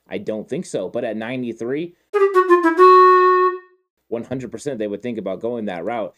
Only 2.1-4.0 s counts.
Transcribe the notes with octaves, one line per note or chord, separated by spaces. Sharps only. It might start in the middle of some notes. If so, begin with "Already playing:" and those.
G#4
G4
F#4
F4
E4
F#4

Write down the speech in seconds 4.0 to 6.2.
100% they would think about going that route.